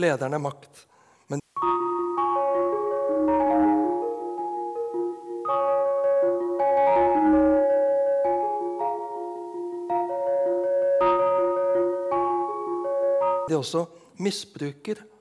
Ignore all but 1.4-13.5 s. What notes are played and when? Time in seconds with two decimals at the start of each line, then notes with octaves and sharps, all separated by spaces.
1.56 C#6
1.62 F4 A#5 D#6
1.80 F4
1.99 F4
2.17 F4 G#5 C#6
2.36 C#5
2.55 F4
2.72 G#4
2.91 C#5
3.09 D#4
3.28 C#5 A#5
3.40 G#5
3.46 D#4 F5
3.62 G#4 G#5
3.84 F4
4.02 A#4
4.21 F4
4.38 F4 G#5
4.57 F4
4.76 A#4
4.94 F4
5.13 F4
5.30 F4
5.45 D#6
5.48 C#5 G#5 C#6
5.68 C#5
5.85 C#5
6.04 C#5
6.23 F4
6.40 F4
6.59 C#5 G#5
6.77 C#5 G#5
6.87 A#5
6.96 F4 G#5
7.15 D#4
7.33 C#5
7.52 C#5
7.70 C#5
7.88 C#5
8.06 C#5
8.24 F4 G#5
8.43 G#4
8.61 F4
8.79 G#4 F5 A#5
8.99 G#4
9.16 F4
9.36 F4
9.54 F4
9.72 F4
9.90 F4 F5 A#5
10.09 C#5
10.27 C#5
10.46 F4
10.64 C#5
10.82 C#5
11.01 F4 A#5 D#6
11.19 C#5
11.38 F4
11.56 C#5
11.75 F4
11.93 C#5
12.11 F4 G#5 C#6
12.30 F4
12.48 G#4
12.67 F4
12.84 C#5
13.02 C#5
13.21 C#5 A#5 D#6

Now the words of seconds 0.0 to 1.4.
lederne makt, men